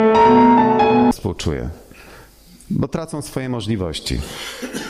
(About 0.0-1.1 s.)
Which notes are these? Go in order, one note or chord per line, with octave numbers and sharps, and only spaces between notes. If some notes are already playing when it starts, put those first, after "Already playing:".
Already playing: A3
A#5
B2
A3 A5
G#5
B2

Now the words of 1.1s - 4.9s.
współczuję. Bo tracą swoje możliwości.